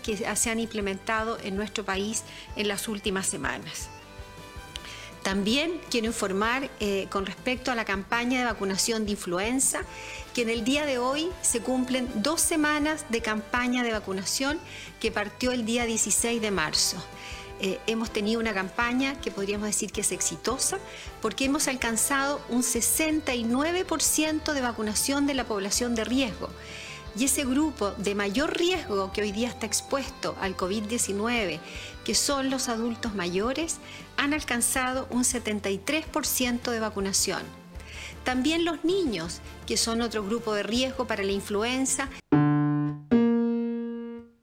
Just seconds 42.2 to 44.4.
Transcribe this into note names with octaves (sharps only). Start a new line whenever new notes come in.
D3
A#3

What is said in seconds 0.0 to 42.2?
que se han implementado en nuestro país en las últimas semanas. También quiero informar eh, con respecto a la campaña de vacunación de influenza, que en el día de hoy se cumplen dos semanas de campaña de vacunación que partió el día 16 de marzo. Eh, hemos tenido una campaña que podríamos decir que es exitosa porque hemos alcanzado un 69% de vacunación de la población de riesgo. Y ese grupo de mayor riesgo que hoy día está expuesto al COVID-19, que son los adultos mayores, han alcanzado un 73% de vacunación. También los niños, que son otro grupo de riesgo para la influenza,